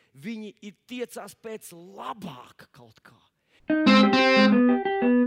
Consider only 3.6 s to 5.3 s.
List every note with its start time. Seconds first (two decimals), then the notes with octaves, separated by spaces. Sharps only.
3.70 D#4
3.86 G#3 C4
4.03 G4
4.13 C4
4.19 G4
4.36 G#3
4.52 B3
4.69 G4
4.85 G4
5.02 B3